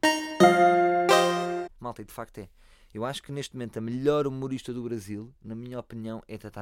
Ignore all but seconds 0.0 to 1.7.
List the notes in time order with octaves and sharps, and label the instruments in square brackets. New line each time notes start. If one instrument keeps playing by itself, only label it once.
[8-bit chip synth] D#4 A#5
[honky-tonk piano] F3 F5 [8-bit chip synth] D#5
[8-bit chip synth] G4 C5 D#5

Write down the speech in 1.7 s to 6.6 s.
Malta, e de facto é. Eu acho que neste momento a melhor humorista do Brasil, na minha opinião, é Tata